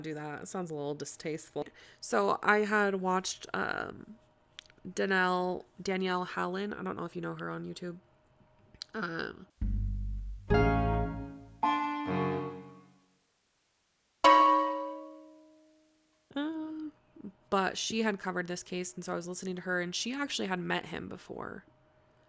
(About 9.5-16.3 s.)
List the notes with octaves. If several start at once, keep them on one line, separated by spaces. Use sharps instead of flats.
G1
A1 D2 D3 C#4 D#4 G#4 F5
D4 A5 C6
F#2 C#3
D#4 C#5 B5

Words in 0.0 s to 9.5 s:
do that. It sounds a little distasteful. So I had watched um Danielle Danielle Hallan. I don't know if you know her on YouTube. Um